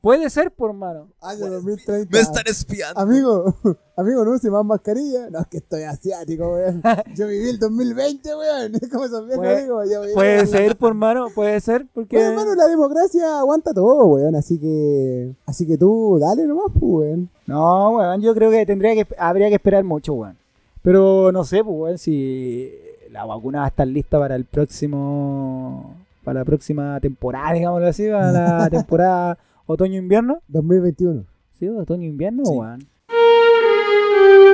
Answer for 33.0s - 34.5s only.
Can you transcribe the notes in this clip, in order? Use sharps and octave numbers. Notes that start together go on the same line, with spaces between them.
A#4
G#4
G4